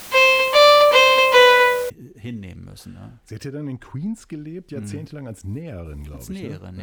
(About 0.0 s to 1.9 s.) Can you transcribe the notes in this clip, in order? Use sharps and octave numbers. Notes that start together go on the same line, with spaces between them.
C5
D5
C5
B4